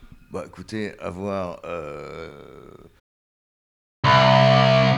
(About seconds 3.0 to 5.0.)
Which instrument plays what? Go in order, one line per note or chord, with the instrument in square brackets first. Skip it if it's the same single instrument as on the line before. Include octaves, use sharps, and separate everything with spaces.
[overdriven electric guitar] C2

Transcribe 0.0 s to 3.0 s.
Bah, écoutez, avoir euh,